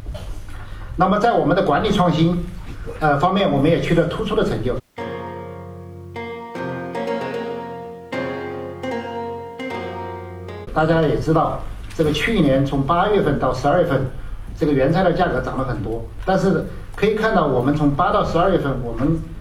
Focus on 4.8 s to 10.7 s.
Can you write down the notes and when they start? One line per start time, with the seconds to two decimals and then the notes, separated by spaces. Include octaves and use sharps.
4.98 F#2 C#3 F3 A#3
6.16 A#3
6.55 F2 C3 F3
6.95 A#3 C#4
7.07 A#3 C#4
7.21 G#3 C4
7.34 A#3
8.12 F#2 C#3 F3 G#3 C4
8.83 C4
8.91 A#3
9.60 C4
9.70 F#2 F3 A#3
10.48 G#3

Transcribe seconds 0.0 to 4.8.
那么在我们的管理创新呃方面，我们也取得突出的成就。